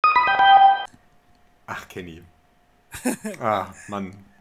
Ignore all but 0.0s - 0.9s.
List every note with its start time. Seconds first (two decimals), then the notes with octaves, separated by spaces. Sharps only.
0.04 D#6
0.16 B5
0.27 G5
0.39 G5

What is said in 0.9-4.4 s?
Ach, Kenny. Ah, Mann.